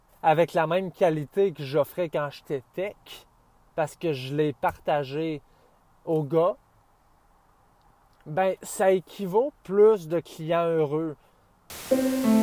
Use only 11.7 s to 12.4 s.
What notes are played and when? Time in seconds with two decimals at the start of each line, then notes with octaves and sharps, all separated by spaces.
11.91 C4
12.24 A3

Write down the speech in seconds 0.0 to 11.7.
avec la même qualité que j'offrais quand j'étais tech, parce que je l'ai partagé aux gars, ben ça équivaut plus de clients heureux.